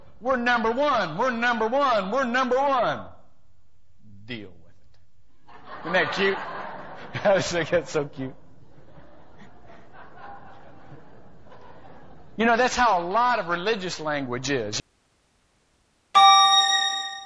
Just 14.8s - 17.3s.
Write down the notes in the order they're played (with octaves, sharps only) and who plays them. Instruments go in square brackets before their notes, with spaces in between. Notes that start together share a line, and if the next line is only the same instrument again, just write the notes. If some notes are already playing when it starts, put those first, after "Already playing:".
[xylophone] G5 D6 [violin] A#6